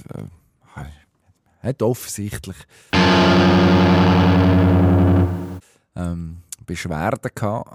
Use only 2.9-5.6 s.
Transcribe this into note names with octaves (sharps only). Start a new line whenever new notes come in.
F#2 F3